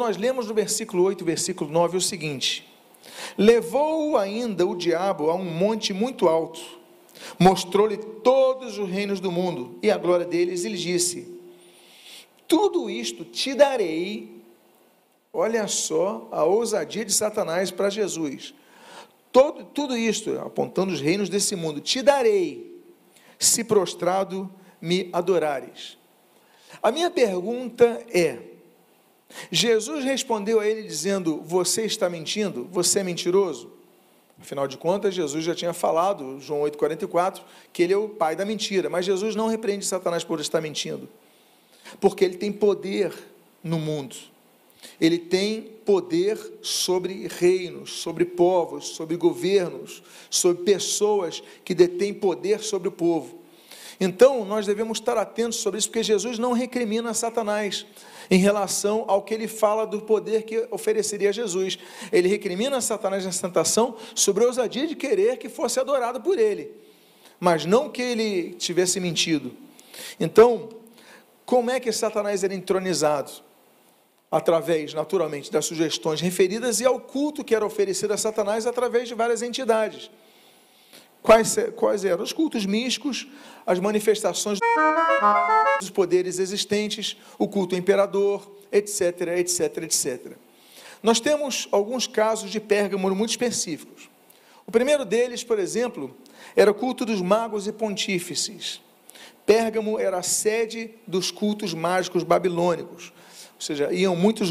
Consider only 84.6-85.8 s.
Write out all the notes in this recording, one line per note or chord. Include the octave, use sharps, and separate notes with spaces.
A#4
D#4
E4
C#5
G#3
F5
A4
C#5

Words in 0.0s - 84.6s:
nós lemos no versículo 8 e versículo 9 o seguinte: Levou ainda o diabo a um monte muito alto, mostrou-lhe todos os reinos do mundo e a glória deles, e lhe disse: Tudo isto te darei. Olha só a ousadia de Satanás para Jesus. Todo, tudo isto, apontando os reinos desse mundo, te darei, se prostrado me adorares. A minha pergunta é: Jesus respondeu a ele dizendo: Você está mentindo? Você é mentiroso? Afinal de contas, Jesus já tinha falado, João 8,44, que ele é o pai da mentira. Mas Jesus não repreende Satanás por estar mentindo, porque ele tem poder no mundo. Ele tem poder sobre reinos, sobre povos, sobre governos, sobre pessoas que detêm poder sobre o povo. Então, nós devemos estar atentos sobre isso, porque Jesus não recrimina Satanás em relação ao que ele fala do poder que ofereceria a Jesus. Ele recrimina Satanás nessa tentação sobre a ousadia de querer que fosse adorado por ele, mas não que ele tivesse mentido. Então, como é que Satanás era entronizado? Através, naturalmente, das sugestões referidas e ao culto que era oferecido a Satanás através de várias entidades. Quais, quais eram? Os cultos místicos, as manifestações